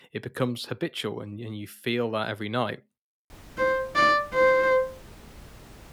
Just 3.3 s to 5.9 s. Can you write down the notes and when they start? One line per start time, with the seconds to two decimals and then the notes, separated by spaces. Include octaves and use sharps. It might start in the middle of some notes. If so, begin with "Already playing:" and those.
3.58 C5
3.96 D5
4.34 C5